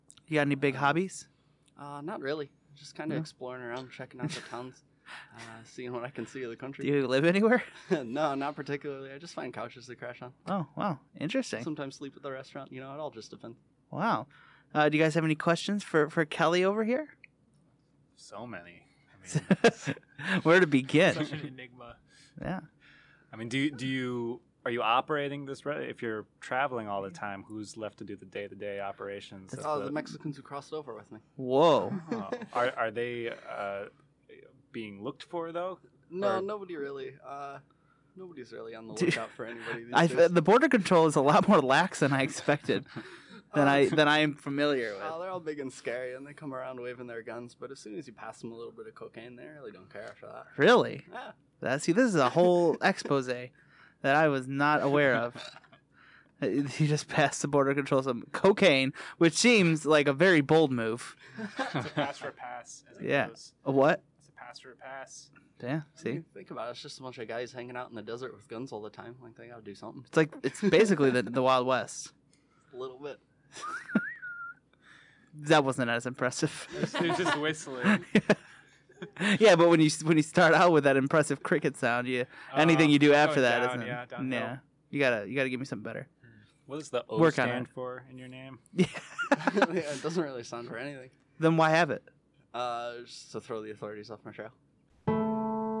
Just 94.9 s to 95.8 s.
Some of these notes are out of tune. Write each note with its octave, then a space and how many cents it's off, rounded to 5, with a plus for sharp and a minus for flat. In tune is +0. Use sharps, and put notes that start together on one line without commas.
A3 +0 B5 +0